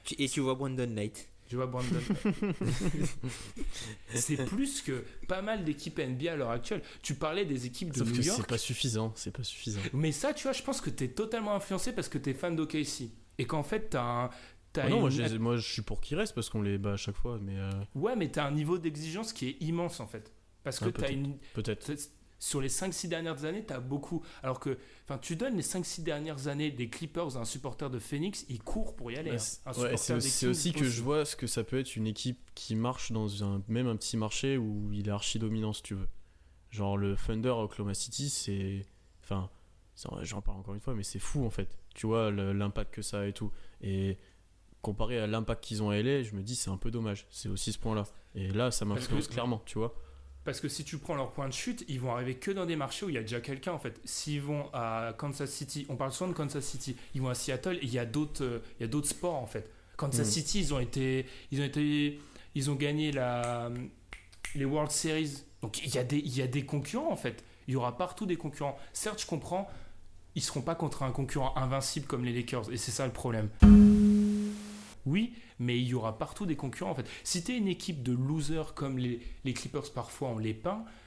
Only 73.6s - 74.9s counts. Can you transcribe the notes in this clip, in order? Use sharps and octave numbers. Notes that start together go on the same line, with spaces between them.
G#3